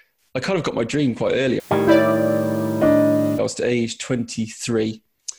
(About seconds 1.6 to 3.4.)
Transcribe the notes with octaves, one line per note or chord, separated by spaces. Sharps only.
A2 D#3 G3 G4
E4 C#5 D5 G6
D4 D#5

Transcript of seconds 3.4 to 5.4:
I was to age 23